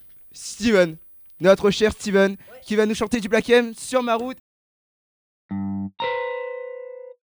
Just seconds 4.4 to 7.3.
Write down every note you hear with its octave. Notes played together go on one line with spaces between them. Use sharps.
G2
B4 C5 A#5